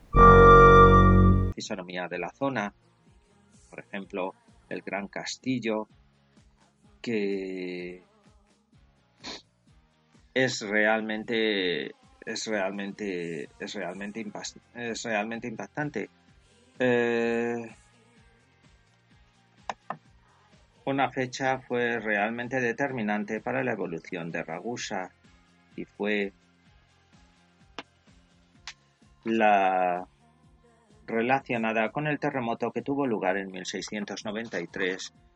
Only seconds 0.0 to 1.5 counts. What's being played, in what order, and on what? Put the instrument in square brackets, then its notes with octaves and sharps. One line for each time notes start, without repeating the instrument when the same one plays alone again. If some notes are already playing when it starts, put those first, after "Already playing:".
[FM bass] F#1 [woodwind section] A#4 D6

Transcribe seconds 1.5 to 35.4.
fisonomía de la zona. Por ejemplo, el Gran Castillo, que es realmente es realmente es realmente es realmente impactante. Eh, una fecha fue realmente determinante para la evolución de Ragusa y fue la relacionada con el terremoto que tuvo lugar en 1693